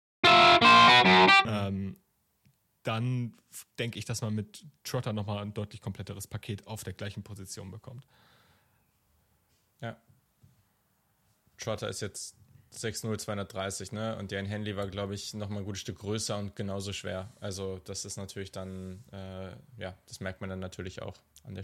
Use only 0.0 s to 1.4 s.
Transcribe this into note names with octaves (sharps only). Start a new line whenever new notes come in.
F4 E5
A#3 C5
F#4 B4
F#2
G4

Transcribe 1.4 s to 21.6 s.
Ähm, dann denke ich, dass man mit Trotter nochmal ein deutlich kompletteres Paket auf der gleichen Position bekommt. Ja. Trotter ist jetzt 6-0, 230, ne? Und Jan Henley war, glaube ich, noch mal ein gutes Stück größer und genauso schwer. Also, das ist natürlich dann, äh, ja, das merkt man dann natürlich auch an der